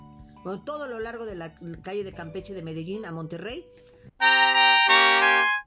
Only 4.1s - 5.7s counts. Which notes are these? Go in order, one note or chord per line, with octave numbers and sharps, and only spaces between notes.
C4 G4 G5 A#5
G5 A#5
A#3 C#4 G4 A#5 C#6
G#5 C6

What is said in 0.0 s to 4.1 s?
bueno, todo lo largo de la calle de Campeche de Medellín a Monterrey,